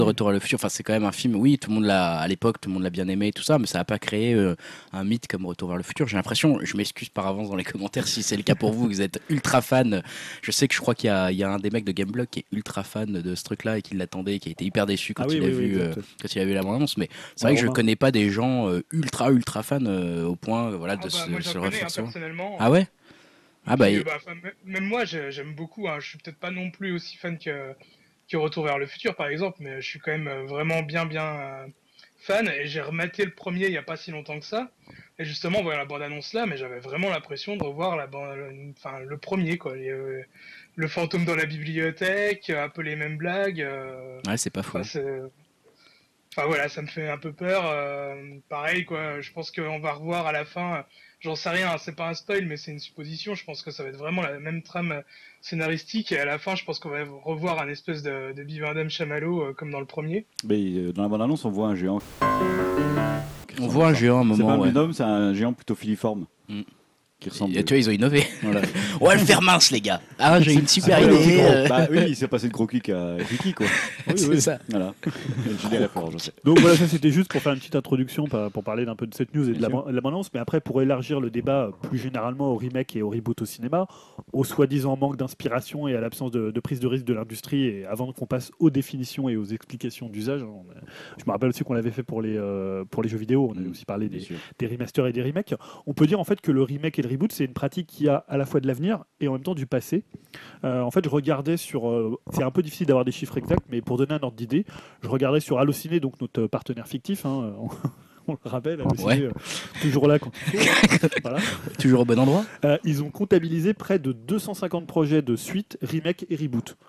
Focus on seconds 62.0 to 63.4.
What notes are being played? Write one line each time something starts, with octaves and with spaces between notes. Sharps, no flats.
G#1 C6
F#3
F#2
D3
A2